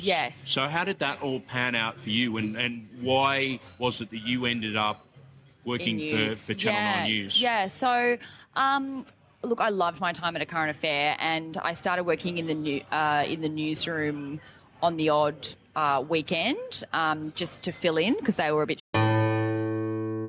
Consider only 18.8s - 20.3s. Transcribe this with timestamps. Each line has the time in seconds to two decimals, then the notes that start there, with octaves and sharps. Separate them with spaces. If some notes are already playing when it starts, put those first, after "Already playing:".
18.94 A2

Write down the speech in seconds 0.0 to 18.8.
Yes. So how did that all pan out for you, and and why was it that you ended up working for, for Channel yeah, Nine News? Yeah, so um, look, I loved my time at a current affair, and I started working in the new uh, in the newsroom on the odd uh, weekend um, just to fill in because they were a bit